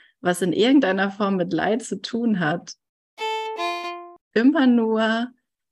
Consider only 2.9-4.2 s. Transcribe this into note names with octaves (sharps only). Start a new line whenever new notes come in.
A4
F4